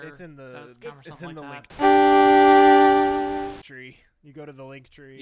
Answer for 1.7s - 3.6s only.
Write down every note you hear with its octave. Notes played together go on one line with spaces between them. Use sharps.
D4 G4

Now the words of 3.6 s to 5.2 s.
tree. You go to the link tree.